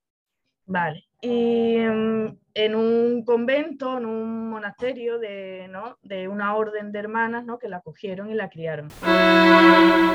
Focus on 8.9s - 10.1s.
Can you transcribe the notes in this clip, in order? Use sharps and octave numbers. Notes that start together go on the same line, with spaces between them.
F#3 E4